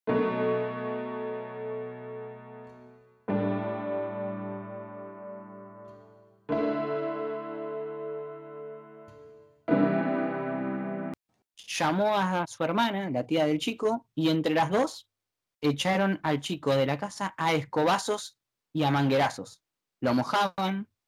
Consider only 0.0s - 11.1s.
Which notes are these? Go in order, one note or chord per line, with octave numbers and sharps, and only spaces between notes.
B2 F#3 A3
A2 G3 D4
D3 A3 E4
C3 E3 G3 B3 E4